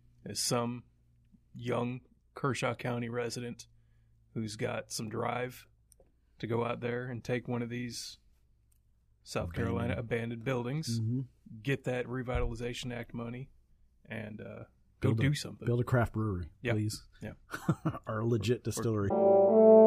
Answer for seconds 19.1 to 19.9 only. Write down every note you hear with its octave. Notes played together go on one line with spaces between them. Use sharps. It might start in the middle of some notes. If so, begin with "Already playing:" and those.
Already playing: A2 F#3 G3
A2 G3 A3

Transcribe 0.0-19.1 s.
is some young Kershaw County resident who's got some drive to go out there and take one of these South Carolina abandoned buildings, Mm-hmm. get that Revitalization Act money, and uh, go Build a- do something. Build a craft brewery, Yeah. please, yeah, or a legit distillery.